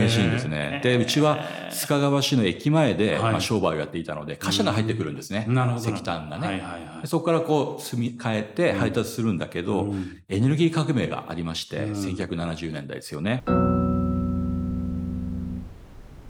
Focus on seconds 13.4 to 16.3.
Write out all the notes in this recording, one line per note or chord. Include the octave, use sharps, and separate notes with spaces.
B1 F2 E3 F#3 B3 E6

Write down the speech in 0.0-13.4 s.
激しいんですね。で、うちは須賀川市の駅前で、はいまあ、商売をやっていたので、貨車が入ってくるんですね。なるほど。石炭がね。はいはいはいで。そこからこう、積み替えて配達するんだけど、うんエネルギー革命がありまして、うん1970年代ですよね。